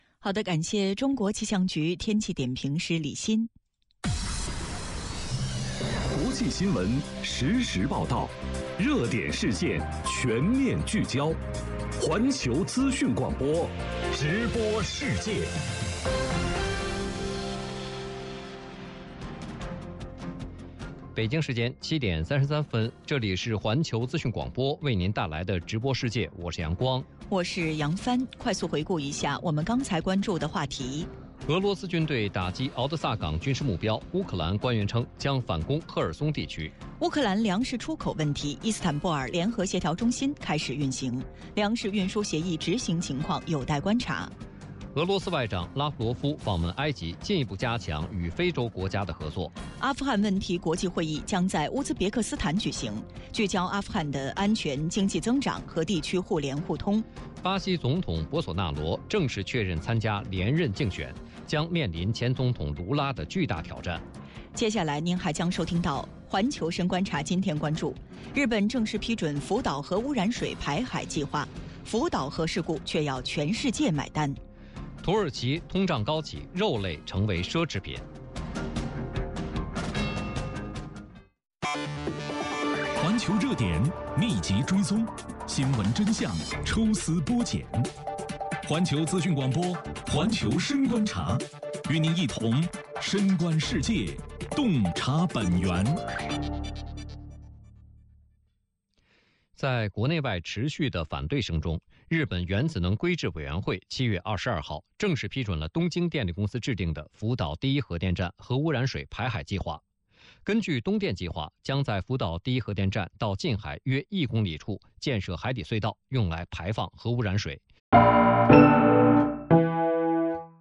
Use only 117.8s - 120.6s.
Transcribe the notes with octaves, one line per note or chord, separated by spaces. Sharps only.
A#1 F5 B5
A#1 D3 B3 D4 E6 E7
E3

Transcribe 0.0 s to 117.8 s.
好的，感谢中国气象局天气点评师李欣。国际新闻实时报道，热点事件全面聚焦，环球资讯广播直播世界。北京时间七点三十三分，这里是环球资讯广播为您带来的直播世界，我是阳光。我是杨帆。快速回顾一下我们刚才关注的话题：俄罗斯军队打击敖德萨港军事目标，乌克兰官员称将反攻赫尔松地区。乌克兰粮食出口问题，伊斯坦布尔联合协调中心开始运行，粮食运输协议执行情况有待观察。俄罗斯外长拉夫罗夫访问埃及，进一步加强与非洲国家的合作。阿富汗问题国际会议将在乌兹别克斯坦举行，聚焦阿富汗的安全、经济增长和地区互联互通。巴西总统博索纳罗正式确认参加连任竞选，将面临前总统卢拉的巨大挑战。接下来您还将收听到环球深观察，今天关注日本正式批准福岛核污染水排海计划，福岛核事故却要全世界买单。土耳其通胀高企，肉类成为奢侈品。环球热点密集追踪，新闻真相抽丝剥茧。环球资讯广播，环球深观察，与您一同深观世界，洞察本源。在国内外持续的反对声中，日本原子能规制委员会七月二十二号正式批准了东京电力公司制定的福岛第一核电站核污染水排海计划。根据东电计划，将在福岛第一核电站到近海约一公里处建设海底隧道，用来排放核污染水，